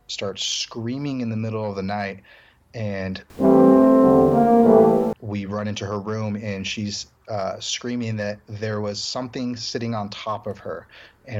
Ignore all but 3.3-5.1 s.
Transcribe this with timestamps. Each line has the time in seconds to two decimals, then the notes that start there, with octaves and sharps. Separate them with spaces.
3.38 G2 E3 G3 A3 C4
4.02 E2 D3 G3
4.32 A#3
4.63 A2 E3 G3 A3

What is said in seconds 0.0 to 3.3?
starts screaming in the middle of the night, and